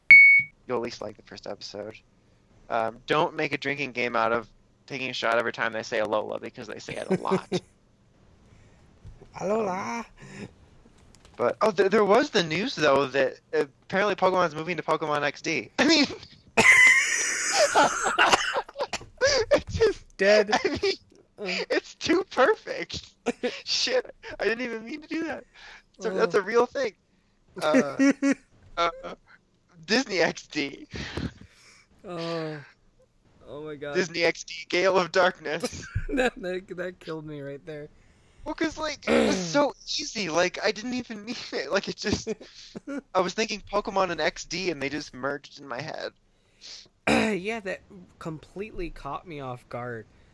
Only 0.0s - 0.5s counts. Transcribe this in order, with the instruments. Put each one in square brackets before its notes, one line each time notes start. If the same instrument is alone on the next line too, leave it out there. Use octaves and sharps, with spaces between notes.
[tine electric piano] C#7